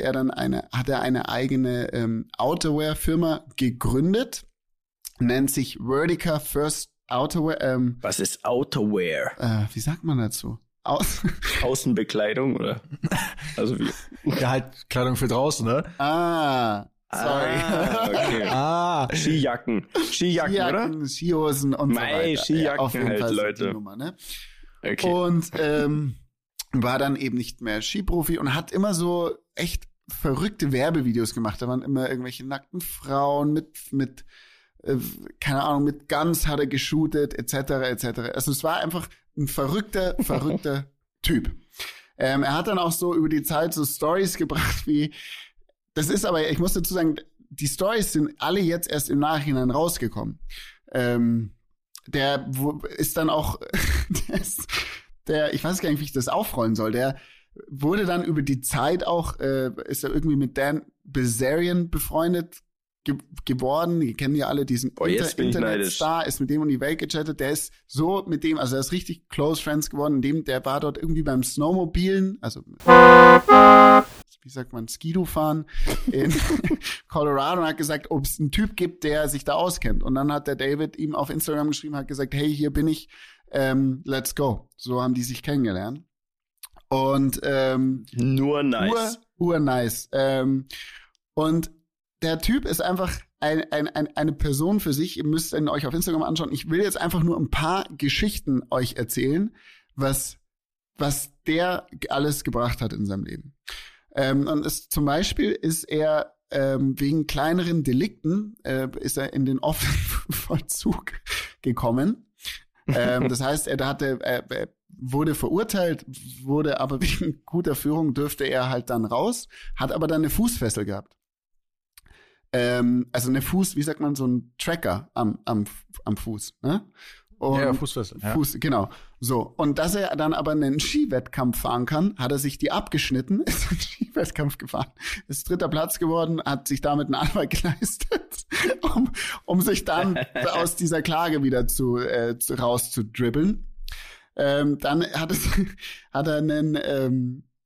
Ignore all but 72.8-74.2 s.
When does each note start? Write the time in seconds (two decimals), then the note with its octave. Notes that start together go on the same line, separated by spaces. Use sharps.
72.87 F3 B3 F4 B4
73.49 G#3 C4 G#4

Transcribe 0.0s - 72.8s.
er dann eine, hat er eine eigene ähm, Outerwear-Firma gegründet nennt sich Vertica First Outerwear. Ähm, Was ist Outerwear? Äh, wie sagt man dazu? Aus Außenbekleidung oder? Also wie? Ja, halt Kleidung für draußen, ne? Ah. Sorry. Ah, okay. ah. Skijacken. Skijacken, Skijacken oder? Skihosen und Mei, so weiter. Skijacken ja, auf jeden halt, Fall Leute. Nummer, ne? okay. Und ähm, war dann eben nicht mehr Skiprofi und hat immer so echt verrückte Werbevideos gemacht. Da waren immer irgendwelche nackten Frauen mit mit äh, keine Ahnung, mit Guns hat er geshootet, etc., etc. Also es war einfach ein verrückter, verrückter Typ. Ähm, er hat dann auch so über die Zeit so Stories gebracht wie, das ist aber, ich muss dazu sagen, die Stories sind alle jetzt erst im Nachhinein rausgekommen. Ähm, der ist dann auch, der, ist, der, ich weiß gar nicht, wie ich das aufrollen soll, der wurde dann über die Zeit auch, äh, ist er irgendwie mit Dan Bilzerian befreundet ge geworden. Die kennen ja alle diesen oh, Inter Internetstar, ist mit dem um die Welt gechattet. Der ist so mit dem, also er ist richtig close friends geworden. Dem, der war dort irgendwie beim Snowmobilen, also